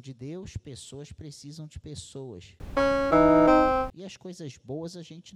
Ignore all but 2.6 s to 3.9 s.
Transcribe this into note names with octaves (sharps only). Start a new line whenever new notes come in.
C#4
E3 D#4
C4